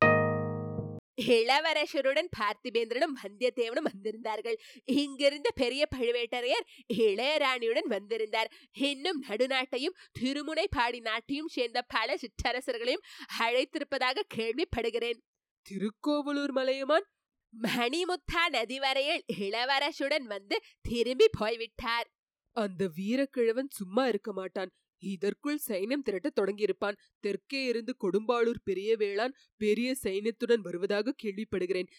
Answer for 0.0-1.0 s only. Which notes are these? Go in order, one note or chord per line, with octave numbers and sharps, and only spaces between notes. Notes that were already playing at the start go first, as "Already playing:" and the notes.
G#2 D#3 A#3 D#5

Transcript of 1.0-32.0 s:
இளவரசருடன் பார்த்திபேந்திரனும் வந்தியத்தேவனும் வந்திருந்தார்கள். இங்கிருந்த பெரிய பழுவேட்டரையர் இளையராணியுடன் வந்திருந்தார். இன்னும் நடுநாட்டையும் திருமுனை பாடி நாட்டையும் சேர்ந்த பல சிற்றரசர்களையும் அழைத்திருப்பதாக கேள்விப்படுகிறேன். திருக்கோவலூர் மலையமான்? மணிமுத்தா நதி வரையில் இளவரசுடன் வந்து திரும்பி போய்விட்டார். அந்த வீரக்கிழவன் சும்மா இருக்க மாட்டான். இதற்குள் சைன்யம் திரட்டத் தொடங்கியிருப்பான். தெற்கே இருந்து கொடும்பாளூர் பெரிய வேளான் பெரிய சைன்யத்துடன் வருவதாக கேள்விப்படுகிறேன்.